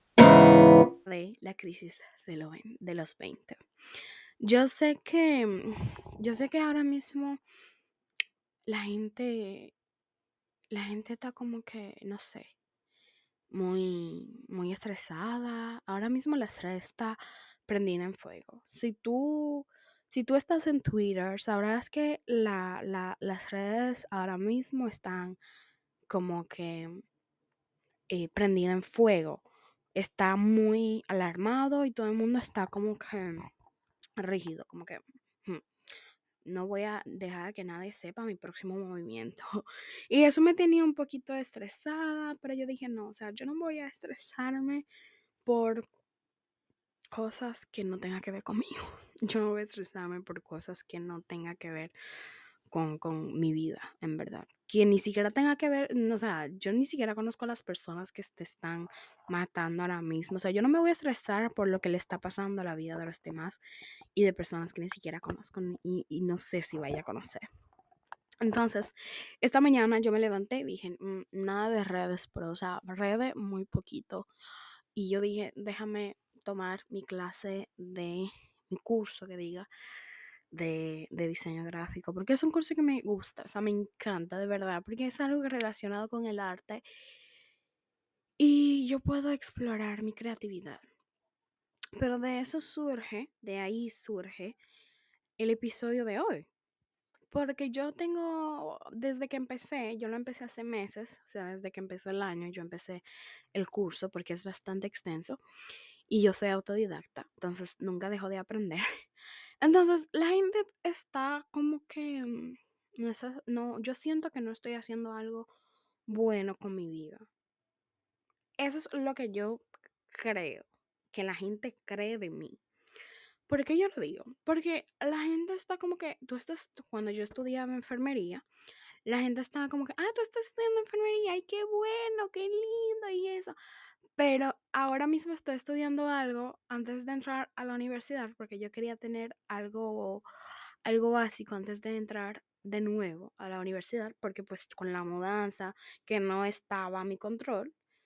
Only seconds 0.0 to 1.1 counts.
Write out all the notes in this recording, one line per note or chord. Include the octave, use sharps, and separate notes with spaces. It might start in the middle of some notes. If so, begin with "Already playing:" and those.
E2 G#2 C#3 E3 B3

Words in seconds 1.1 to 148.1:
de la crisis de, lo, de los 20. Yo sé que, yo sé que ahora mismo la gente, la gente está como que, no sé, muy, muy estresada. Ahora mismo la estrés está prendida en fuego. Si tú, si tú estás en Twitter, sabrás que la, la, las redes ahora mismo están como que eh, prendida en fuego. Está muy alarmado y todo el mundo está como que rígido, como que no voy a dejar que nadie sepa mi próximo movimiento. Y eso me tenía un poquito estresada, pero yo dije, no, o sea, yo no voy a estresarme por cosas que no tengan que ver conmigo. Yo no voy a estresarme por cosas que no tengan que ver con, con, mi vida, en verdad. Que ni siquiera tenga que ver, o sea, yo ni siquiera conozco las personas que te están matando ahora mismo. O sea, yo no me voy a estresar por lo que le está pasando a la vida de los demás y de personas que ni siquiera conozco y, y no sé si vaya a conocer. Entonces, esta mañana yo me levanté y dije, mm, nada de redes, pero, o sea, redes muy poquito. Y yo dije, déjame tomar mi clase de mi curso que diga de, de, diseño gráfico, porque es un curso que me gusta, o sea, me encanta de verdad, porque es algo relacionado con el arte y yo puedo explorar mi creatividad. Pero de eso surge, de ahí surge el episodio de hoy. Porque yo tengo, desde que empecé, yo lo empecé hace meses, o sea, desde que empezó el año, yo empecé el curso porque es bastante extenso y yo soy autodidacta, entonces nunca dejo de aprender. Entonces, la gente está como que, mm, no, yo siento que no estoy haciendo algo bueno con mi vida. Eso es lo que yo creo, que la gente cree de mí. ¿Por qué yo lo digo? Porque la gente está como que, tú estás, cuando yo estudiaba enfermería, la gente estaba como que, ah, tú estás estudiando enfermería, ay, qué bueno, qué lindo y eso. Pero ahora mismo estoy estudiando algo antes de entrar a la universidad porque yo quería tener algo, algo básico antes de entrar de nuevo a la universidad porque pues con la mudanza que no estaba a mi control,